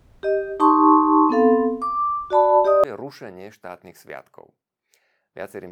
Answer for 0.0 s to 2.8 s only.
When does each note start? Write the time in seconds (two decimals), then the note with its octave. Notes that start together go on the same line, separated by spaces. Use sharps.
0.23 G4 D#5
0.60 D#4 G4 A5 C6 C#6
1.29 B3 C4 A4 F5
1.82 D6
2.30 F#4 D5 A5 B5
2.65 G4 D5 D#5 D#6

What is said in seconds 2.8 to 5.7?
je rušenie štátnych sviatkov. Viacerým